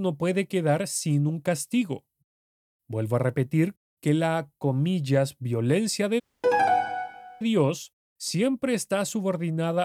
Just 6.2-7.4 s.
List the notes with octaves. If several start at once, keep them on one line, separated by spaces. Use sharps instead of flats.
B4
G#5
G5
F#5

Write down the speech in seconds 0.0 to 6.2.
no puede quedar sin un castigo. Vuelvo a repetir que la, comillas, violencia de